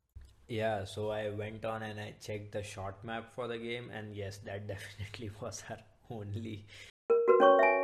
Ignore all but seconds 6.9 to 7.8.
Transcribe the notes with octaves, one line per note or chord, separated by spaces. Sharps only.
A#4
F#4 A#4 B4
C#4 C#5 C#6
E5 G#5